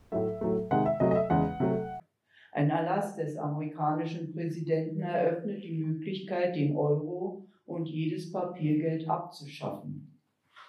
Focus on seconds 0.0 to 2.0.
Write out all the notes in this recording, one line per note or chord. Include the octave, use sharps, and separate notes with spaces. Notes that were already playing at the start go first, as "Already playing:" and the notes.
A2 F#3 A3 E5
A2 F#3 A3
C3 D#3 G#3 F#5
E5
C3 F#3 A3 D#5
D#5
E5
E2 C#3 G#3 F#5
C3 F#3 A3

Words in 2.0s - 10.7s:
Ein Erlass des amerikanischen Präsidenten eröffnet die Möglichkeit, den Euro und jedes Papiergeld abzuschaffen.